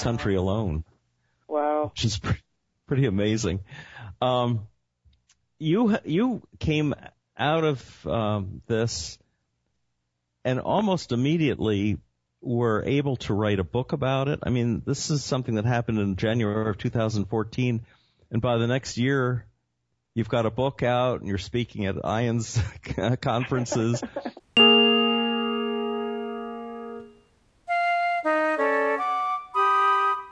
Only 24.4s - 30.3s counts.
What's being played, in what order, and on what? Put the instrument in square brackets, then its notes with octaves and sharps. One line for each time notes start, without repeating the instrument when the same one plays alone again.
[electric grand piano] A#3 G#4 [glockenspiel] F7
[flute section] F5
D#4
C#4 A4 D5
F#5 D6
G4 B5 D#6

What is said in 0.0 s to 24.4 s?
country alone. Wow. Which is pre- pretty amazing. Um, you, you came out of, um, this and almost immediately were able to write a book about it. I mean, this is something that happened in January of 2014. And by the next year, You've got a book out and you're speaking at IANDS conferences.